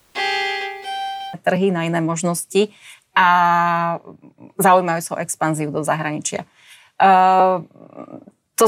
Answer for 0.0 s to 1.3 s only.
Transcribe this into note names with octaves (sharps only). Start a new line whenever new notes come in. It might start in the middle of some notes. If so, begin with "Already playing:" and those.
G4 G#4
G5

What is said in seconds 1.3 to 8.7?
trhy, na iné možnosti a zaujímajú sa o expanziu do zahraničia. Ehm, to